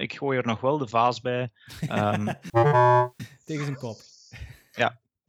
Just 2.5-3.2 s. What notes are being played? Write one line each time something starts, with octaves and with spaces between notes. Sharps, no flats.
A#2
D3
B2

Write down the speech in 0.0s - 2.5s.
Ik gooi er nog wel de vaas bij. Um,